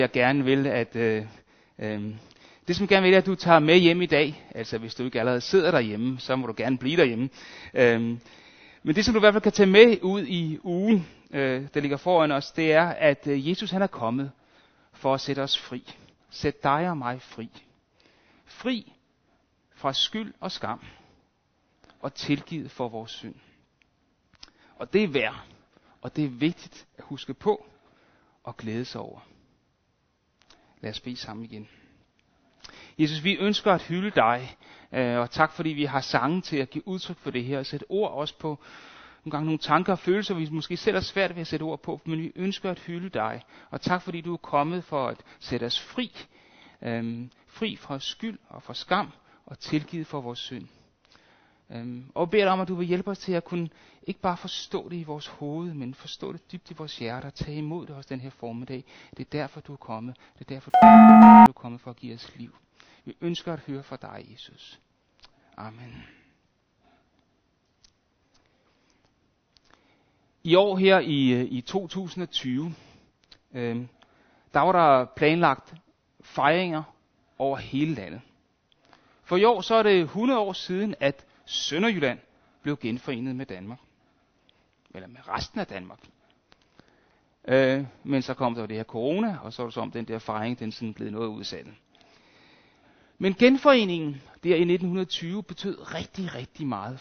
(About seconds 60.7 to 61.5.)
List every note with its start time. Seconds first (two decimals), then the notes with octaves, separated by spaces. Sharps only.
60.74 F#5
60.82 A3 F5 A5
61.09 A3
61.22 F#5 A#5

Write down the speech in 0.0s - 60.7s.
jeg gerne vil, at øh, øh, det, som jeg gerne vil, at du tager med hjem i dag, altså hvis du ikke allerede sidder derhjemme, så må du gerne blive derhjemme. Øh, men det, som du i hvert fald kan tage med ud i ugen, øh, der ligger foran os, det er, at øh, Jesus han er kommet for at sætte os fri. Sæt dig og mig fri. Fri fra skyld og skam. Og tilgivet for vores synd. Og det er værd. Og det er vigtigt at huske på og glæde sig over. Lad os bede sammen igen. Jesus, vi ønsker at hylde dig, øh, og tak fordi vi har sange til at give udtryk for det her, og sætte ord også på nogle gange nogle tanker og følelser, vi måske selv er svært ved at sætte ord på, men vi ønsker at hylde dig. Og tak fordi du er kommet for at sætte os fri, øhm, fri fra skyld og fra skam, og tilgivet for vores synd. Øhm, og beder dig om, at du vil hjælpe os til at kunne ikke bare forstå det i vores hoved, men forstå det dybt i vores hjerte og tage imod det også den her formiddag. Det er derfor, du er kommet. Det er derfor,